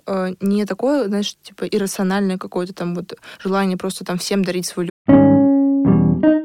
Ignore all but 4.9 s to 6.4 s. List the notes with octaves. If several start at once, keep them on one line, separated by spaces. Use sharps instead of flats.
G#2 D#3 G3 C#4
E2 B2 G3
D#4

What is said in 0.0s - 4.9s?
Э, не такое, знаешь, типа иррациональное какое-то там вот желание просто там всем дарить свою